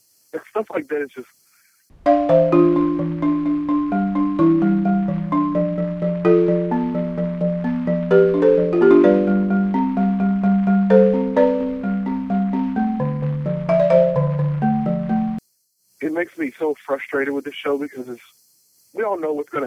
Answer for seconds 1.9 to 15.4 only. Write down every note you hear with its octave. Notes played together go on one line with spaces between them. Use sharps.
D4 D5 F5
E3 C5 E5
E3 D4 F4
D4
E3
D4
D4
D4
G3
D4
E3 E4
G3
G3
E3
D4
F3
F3
F3
F3 F4 A4
F3
B3
F3
F3
F3
B3
F3
F3 G4 B4
D4
A4 C5
F3
F4
B3 G4
D4 F4
G3 B4 D5
G3
G3
C4
G3
G3
G3
G3
G3 A4 C5
C4
C4 B4 D5
C4
G3
C4
G3
C4
A3
D3
D3
F3
F3 E5
D5
F3 C5 E5
D3
D3
A3
F3
A3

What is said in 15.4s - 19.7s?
it makes me so frustrated with the show because it's, we all know what's going